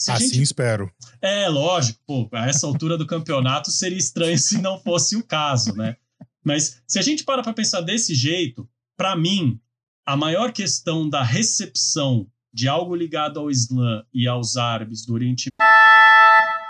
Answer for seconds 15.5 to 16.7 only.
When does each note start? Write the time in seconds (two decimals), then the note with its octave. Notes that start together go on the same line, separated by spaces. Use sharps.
15.60 E5 A5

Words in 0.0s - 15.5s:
Se assim gente... espero. É, lógico, pô, a essa altura do campeonato seria estranho se não fosse o caso, né? Mas se a gente para para pensar desse jeito, para mim, a maior questão da recepção de algo ligado ao Islã e aos árabes do Oriente